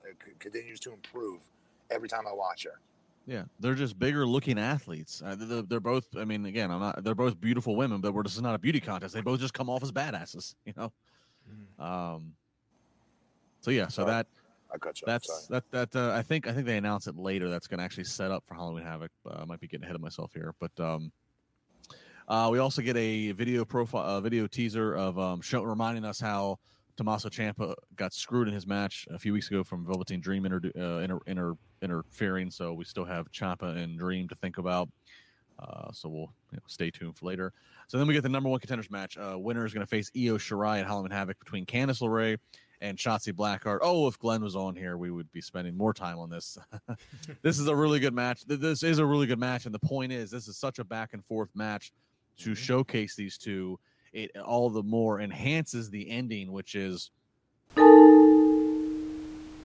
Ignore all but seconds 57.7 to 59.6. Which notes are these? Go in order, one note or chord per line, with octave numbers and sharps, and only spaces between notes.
D#4 A4 A#4 G#5 A5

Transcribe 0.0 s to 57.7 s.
c- Continues to improve every time I watch her. yeah, they're just bigger looking athletes. Uh, they're, they're both. I mean, again, I'm not. They're both beautiful women, but we're just not a beauty contest. They both just come off as badasses, you know. Um. So yeah, so that I cut you. That's that that uh, I think I think they announce it later. That's going to actually set up for Halloween Havoc. Uh, I might be getting ahead of myself here, but um, uh, we also get a video profile, a video teaser of um, show, reminding us how Tommaso Ciampa got screwed in his match a few weeks ago from Velveteen Dream inter, uh, inter, inter, interfering. So we still have Ciampa and Dream to think about. Uh, so we'll you know, stay tuned for later. So then we get the number one contenders match. Uh, winner is going to face Io Shirai at Halloween Havoc between Candice LeRae and Shotzi Blackheart. Oh, if Glenn was on here, we would be spending more time on this. this is a really good match. This is a really good match, and the point is, this is such a back and forth match to mm-hmm. showcase these two. It all the more enhances the ending, which is